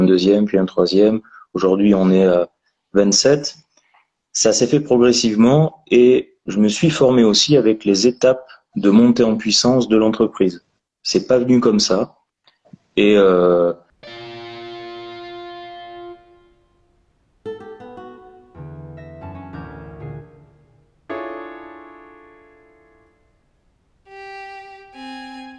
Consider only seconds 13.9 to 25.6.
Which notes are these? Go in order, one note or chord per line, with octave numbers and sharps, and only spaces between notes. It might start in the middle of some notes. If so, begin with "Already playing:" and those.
F4 D5
A4
G4
B3
F#4
E2 D3
E5 A#6
F#2 C#4 A5
C#4
A1 D2 A#4 D6 G6 G#6
A#2 D3 G#4 C7
D4 E4 F4 G#4 A4 C#5
G4
C4 G#5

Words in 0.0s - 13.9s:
deuxième, puis un troisième. Aujourd'hui, on est à 27. Ça s'est fait progressivement et je me suis formé aussi avec les étapes de montée en puissance de l'entreprise. C'est pas venu comme ça. Et, euh,